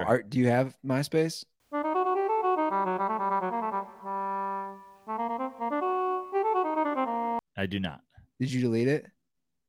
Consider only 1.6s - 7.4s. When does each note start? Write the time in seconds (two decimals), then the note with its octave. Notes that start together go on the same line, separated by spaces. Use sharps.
1.73 D4
1.84 D#4
1.95 F#4
2.05 F#4
2.15 G4
2.29 A4
2.43 F#4
2.57 D#4
2.71 G3
2.85 F#3
2.98 G3
3.09 A3
3.19 G3
3.30 G3
3.41 F#3
3.51 A#3
3.62 A3
3.72 G3
4.04 G3
5.08 A3
5.18 A#3
5.29 A#3
5.39 C4
5.60 A#3
5.71 D4
5.81 F#4
6.33 G4
6.44 A4
6.54 F#4
6.64 D#4
6.76 D#4
6.85 D4
6.96 C4
7.06 A#3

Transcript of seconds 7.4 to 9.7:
I do not. Did you delete it?